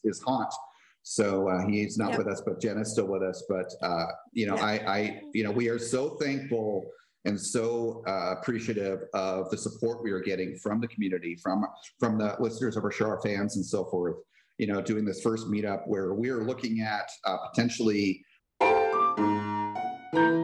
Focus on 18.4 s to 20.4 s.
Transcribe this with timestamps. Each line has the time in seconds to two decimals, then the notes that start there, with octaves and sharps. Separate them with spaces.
18.60 G4 A4 C5 F5 G5 A5
18.93 D6
19.17 G#2
19.75 F#5
20.13 E3 B4 A#5 G6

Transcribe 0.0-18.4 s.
his haunt. So uh, he's not Yep. with us, but Jenna's still with us. But uh, you know, I, I, you know, we are so thankful and so uh, appreciative of the support we are getting from the community, from from the listeners of our show, our fans, and so forth. You know, doing this first meetup where we are looking at uh, potentially